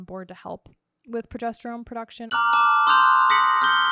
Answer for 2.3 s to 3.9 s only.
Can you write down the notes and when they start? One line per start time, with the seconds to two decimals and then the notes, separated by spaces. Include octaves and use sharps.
2.31 A#5 D6 F6 F#6 F#7
2.53 A5 D6 F6
2.87 C6 D#6 E6 F#6 G6 F7
3.30 D#6 A#6 B6 C#7 F#7
3.62 F6 G6 G7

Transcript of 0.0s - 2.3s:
board to help with progesterone production